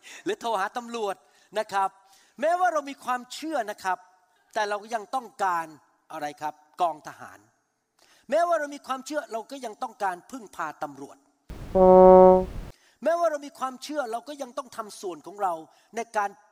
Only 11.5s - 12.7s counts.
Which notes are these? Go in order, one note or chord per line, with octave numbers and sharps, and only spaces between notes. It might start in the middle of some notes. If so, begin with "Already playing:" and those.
F#3